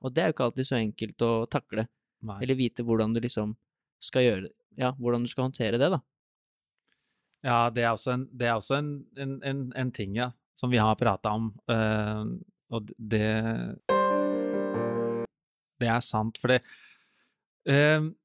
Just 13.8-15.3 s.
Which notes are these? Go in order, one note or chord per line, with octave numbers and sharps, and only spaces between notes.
G3 C5
D4
A#3
G3
A#2
A#3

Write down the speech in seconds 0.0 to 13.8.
Og det er jo ikke alltid så enkelt å takle, Nei. eller vite hvordan du liksom skal gjøre det, ja, hvordan du skal håndtere det, da. Ja, det er også en, er også en, en, en, en ting, ja, som vi har prata om, uh, og det,